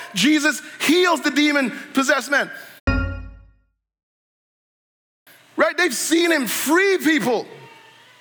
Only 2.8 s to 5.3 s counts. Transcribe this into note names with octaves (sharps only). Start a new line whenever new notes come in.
G#1 F2 C#4 F6 A#6 D#7